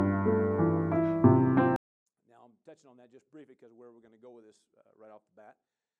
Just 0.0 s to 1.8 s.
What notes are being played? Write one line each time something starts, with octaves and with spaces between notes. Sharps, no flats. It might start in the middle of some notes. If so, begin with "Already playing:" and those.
Already playing: G2
A3
E3
E4
C3
C4